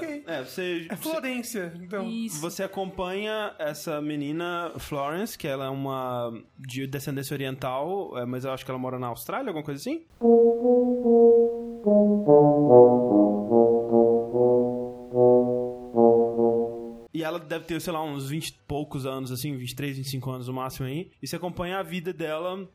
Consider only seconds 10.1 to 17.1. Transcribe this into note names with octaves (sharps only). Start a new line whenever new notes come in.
A#3
B3
A#3
G#3
D3
B2
G#2
A#2
A#2
B2
B2
A#2
A#2